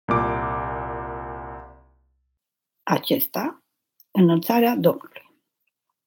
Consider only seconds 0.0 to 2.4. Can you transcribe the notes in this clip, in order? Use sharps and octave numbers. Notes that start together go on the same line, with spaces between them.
C2 A#2 D6